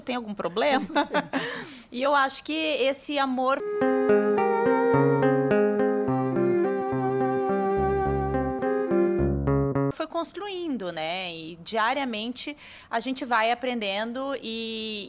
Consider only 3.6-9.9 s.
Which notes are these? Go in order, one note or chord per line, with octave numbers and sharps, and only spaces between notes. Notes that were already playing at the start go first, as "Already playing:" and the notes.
Already playing: G#4
C4
G#3
G4 A#4
C4
C#3
C4 G#4
G#3
C4
C3 G4
G3 F4
C4 G4
C3
C4
G3
C#2
C#2
C4
C4 G#4
G3 F4
C#2
C#3
C#3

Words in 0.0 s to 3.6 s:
eu tenho algum problema? e eu acho que esse amor